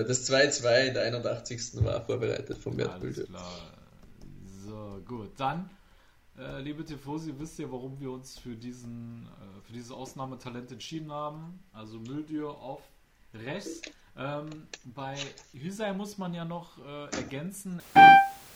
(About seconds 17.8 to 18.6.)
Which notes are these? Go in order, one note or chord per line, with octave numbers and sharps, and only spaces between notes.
G5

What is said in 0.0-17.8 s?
Das 2-2 in der 81. war vorbereitet von Mert Müller. So, gut. Dann, äh, liebe Tifosi, wisst ihr, warum wir uns für, diesen, äh, für dieses Ausnahmetalent entschieden haben? Also Müldür auf rechts. Ähm, bei Hüsei muss man ja noch äh, ergänzen,